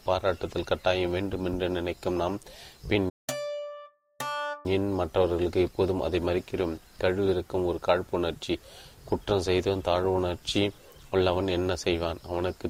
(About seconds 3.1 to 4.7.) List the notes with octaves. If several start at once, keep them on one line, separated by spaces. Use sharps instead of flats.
D5
D4